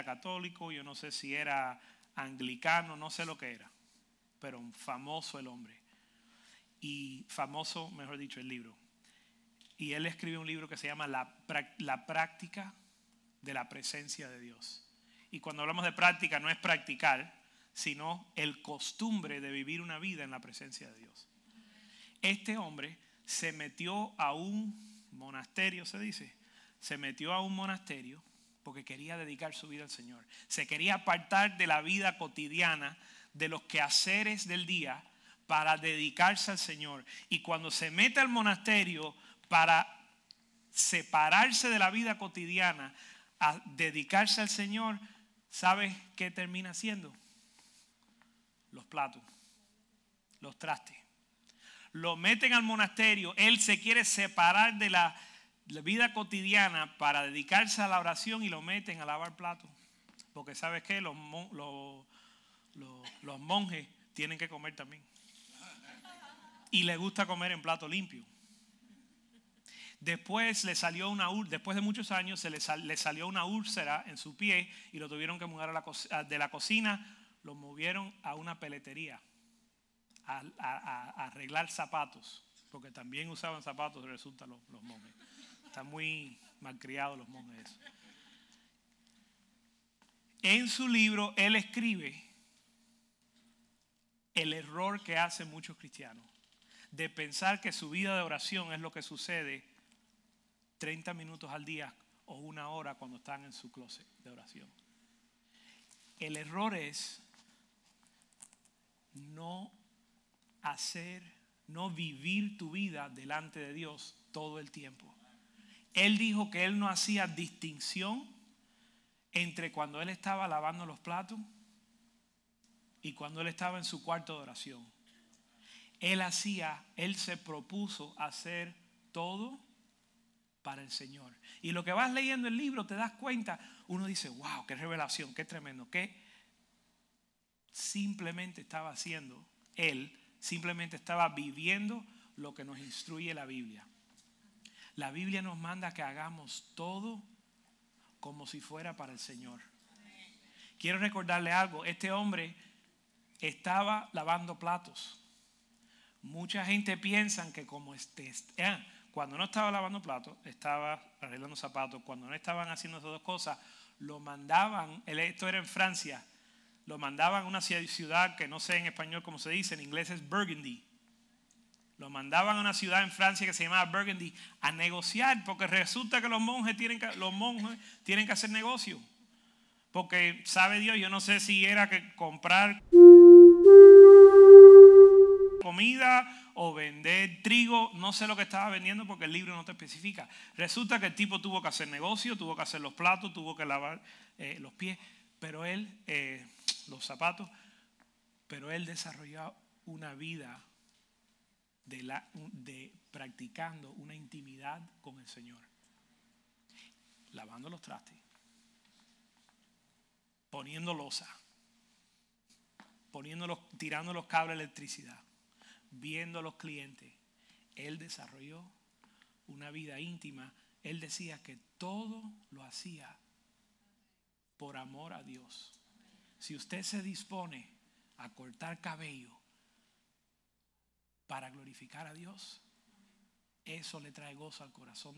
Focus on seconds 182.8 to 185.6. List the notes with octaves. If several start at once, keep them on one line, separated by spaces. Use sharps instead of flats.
F4
G4